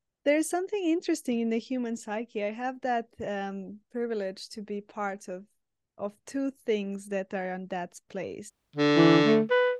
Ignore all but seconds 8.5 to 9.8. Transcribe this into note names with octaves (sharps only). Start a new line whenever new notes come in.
D3
E3
A3
B4